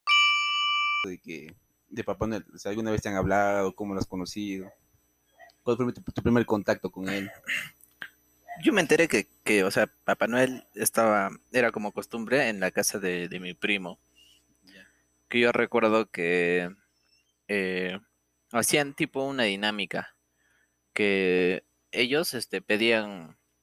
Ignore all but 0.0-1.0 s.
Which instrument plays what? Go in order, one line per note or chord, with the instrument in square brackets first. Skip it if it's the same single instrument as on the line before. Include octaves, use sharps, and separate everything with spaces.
[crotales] D6 D7 F#7